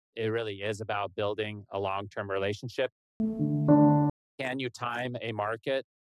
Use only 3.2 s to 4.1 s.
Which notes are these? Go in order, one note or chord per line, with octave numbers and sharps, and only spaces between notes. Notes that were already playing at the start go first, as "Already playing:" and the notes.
Already playing: A3
D3
D3 D4